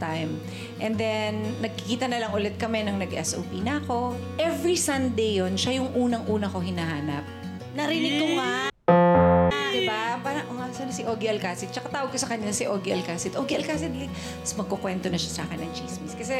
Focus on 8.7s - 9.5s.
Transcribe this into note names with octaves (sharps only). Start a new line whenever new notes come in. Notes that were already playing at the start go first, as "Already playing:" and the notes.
F3
F2